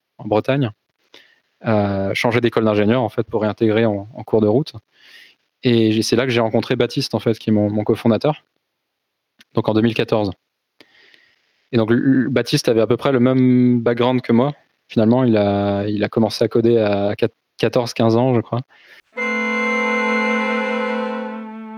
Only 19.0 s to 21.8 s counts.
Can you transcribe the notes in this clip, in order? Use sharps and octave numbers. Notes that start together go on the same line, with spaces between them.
A3 C4 B4 C7